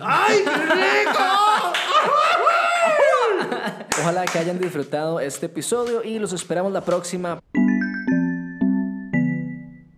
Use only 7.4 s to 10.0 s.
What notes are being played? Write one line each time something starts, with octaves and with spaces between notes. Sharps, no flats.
G3 B3 D4 B6
A6
G6
G6
F3 C4 A6
G3 C4
D3 F3 B3 B6